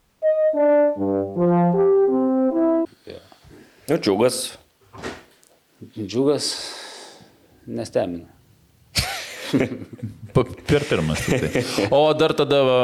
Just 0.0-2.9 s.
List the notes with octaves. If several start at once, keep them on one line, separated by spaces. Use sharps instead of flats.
D#5
D4
G2
F3
G4
C4
E4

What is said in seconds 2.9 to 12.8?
jo. Nu, džiugas. džiugas nestebina. Per pirmas. Tai. O dar tada